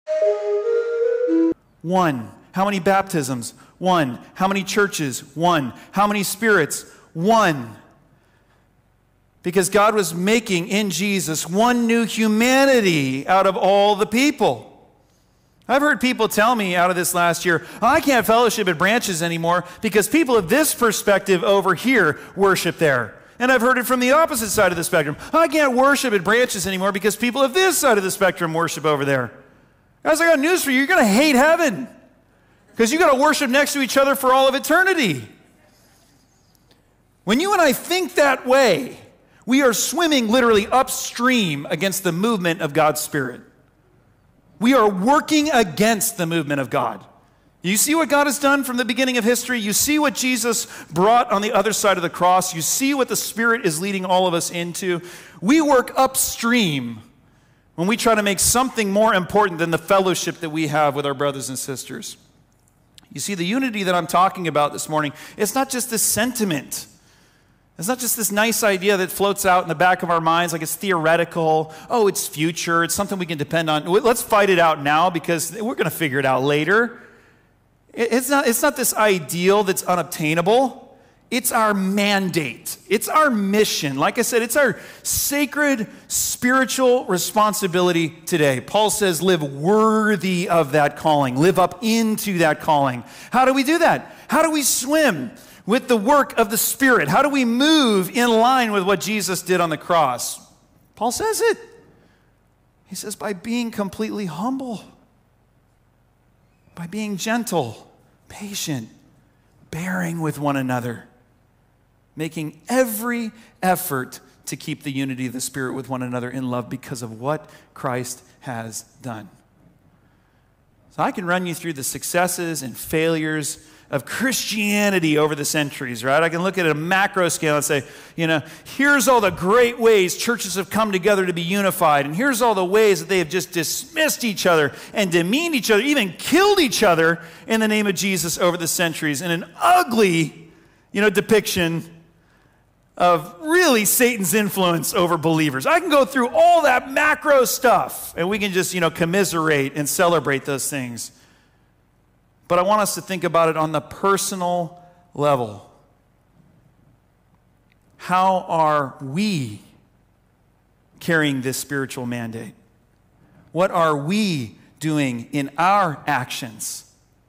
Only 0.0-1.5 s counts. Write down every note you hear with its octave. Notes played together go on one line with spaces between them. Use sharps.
D#5
G#4
A#4
B4
E4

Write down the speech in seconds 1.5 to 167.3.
One. How many baptisms? One. How many churches? One. How many spirits? One. Because God was making in Jesus one new humanity out of all the people. I've heard people tell me out of this last year, oh, I can't fellowship at branches anymore because people of this perspective over here worship there. And I've heard it from the opposite side of the spectrum. Oh, I can't worship at branches anymore because people of this side of the spectrum worship over there. Guys, I got news for you. You're going to hate heaven because you got to worship next to each other for all of eternity. When you and I think that way, we are swimming literally upstream against the movement of God's Spirit. We are working against the movement of God. You see what God has done from the beginning of history. You see what Jesus brought on the other side of the cross. You see what the Spirit is leading all of us into. We work upstream when we try to make something more important than the fellowship that we have with our brothers and sisters. You see, the unity that I'm talking about this morning, it's not just this sentiment. It's not just this nice idea that floats out in the back of our minds like it's theoretical. Oh, it's future. It's something we can depend on. Let's fight it out now because we're going to figure it out later. It's not, it's not this ideal that's unobtainable. It's our mandate. It's our mission. Like I said, it's our sacred spiritual responsibility today. Paul says, live worthy of that calling, live up into that calling. How do we do that? How do we swim? with the work of the Spirit? How do we move in line with what Jesus did on the cross? Paul says it. He says, by being completely humble, by being gentle, patient, bearing with one another, making every effort to keep the unity of the Spirit with one another in love because of what Christ has done. So I can run you through the successes and failures of Christianity over the centuries, right? I can look at a macro scale and say, you know, here's all the great ways churches have come together to be unified, and here's all the ways that they have just dismissed each other and demeaned each other, even killed each other in the name of Jesus over the centuries in an ugly, you know, depiction of really Satan's influence over believers. I can go through all that macro stuff and we can just, you know, commiserate and celebrate those things. But I want us to think about it on the personal level. How are we carrying this spiritual mandate? What are we doing in our actions